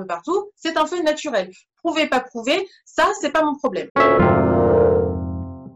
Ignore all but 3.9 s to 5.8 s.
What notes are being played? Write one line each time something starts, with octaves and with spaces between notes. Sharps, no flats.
D2 A#2 C#4 E5
F2 G#2 C3 A3 F4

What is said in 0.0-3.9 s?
peu partout, c'est un fait naturel. Prouver, pas prouver, ça, c'est pas mon problème.